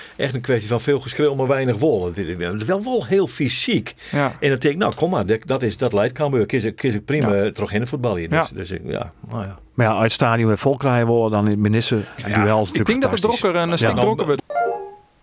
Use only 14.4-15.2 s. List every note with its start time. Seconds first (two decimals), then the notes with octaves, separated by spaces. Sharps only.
14.50 D5
14.55 F5
14.61 A#4
14.66 G4
14.71 G#5